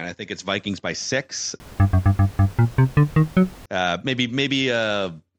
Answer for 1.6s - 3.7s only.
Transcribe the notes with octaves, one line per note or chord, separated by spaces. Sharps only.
G2
F#2
G2
G2
G2
A#2
C3
D3
D#3
F#3